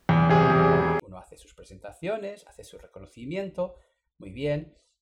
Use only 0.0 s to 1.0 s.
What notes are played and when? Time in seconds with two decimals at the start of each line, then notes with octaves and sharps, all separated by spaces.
0.09 E2
0.29 C3 G#4
0.50 E2
0.72 E1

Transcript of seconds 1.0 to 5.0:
Uno hace sus presentaciones, hace su reconocimiento, muy bien,